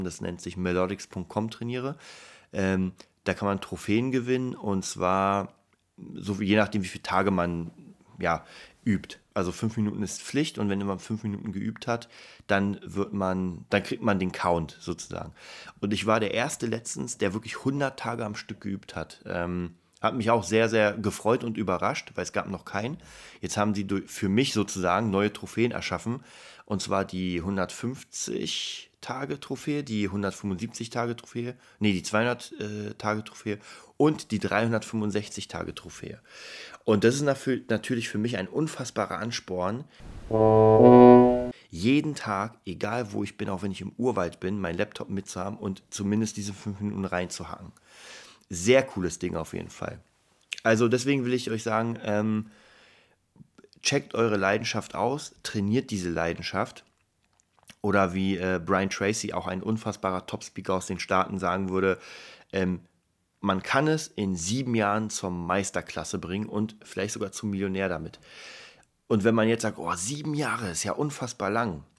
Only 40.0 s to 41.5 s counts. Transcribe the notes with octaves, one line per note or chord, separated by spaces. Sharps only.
A2
B2